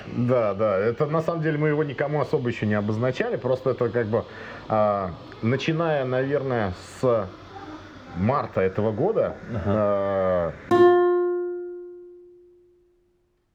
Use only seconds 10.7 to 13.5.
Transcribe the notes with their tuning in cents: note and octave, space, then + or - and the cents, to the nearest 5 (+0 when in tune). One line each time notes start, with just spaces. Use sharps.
F4 +25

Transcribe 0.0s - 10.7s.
Да, да. Это на самом деле мы его никому особо еще не обозначали. Просто это как бы а, начиная, наверное, с марта этого года. а,